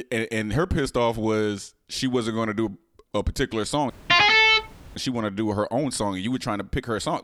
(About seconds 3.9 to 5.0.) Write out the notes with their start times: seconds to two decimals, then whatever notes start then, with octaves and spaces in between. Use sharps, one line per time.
4.11 F4
4.20 G#4
4.30 A4